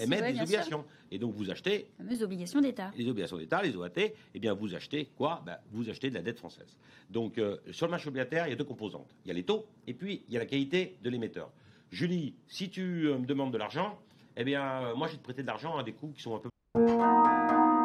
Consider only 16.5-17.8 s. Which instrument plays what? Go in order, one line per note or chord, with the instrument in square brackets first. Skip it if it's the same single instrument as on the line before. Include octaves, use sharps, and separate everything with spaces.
[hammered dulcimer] A#2 [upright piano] A#3
[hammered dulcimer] F#3 B3 D#4
A#2
F#3 B3 D#4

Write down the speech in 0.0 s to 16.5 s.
Émet des obligations. Et donc vous achetez. Les fameuses obligations d'État. Les obligations d'État, les OAT, eh bien vous achetez quoi? Ben, Vous achetez de la dette française. Donc euh, sur le marché obligataire, il y a deux composantes. Il y a les taux et puis il y a la qualité de l'émetteur. Julie, si tu me demandes de l'argent, eh bien, euh, moi, j'ai prêté de l'argent à des coûts qui sont un peu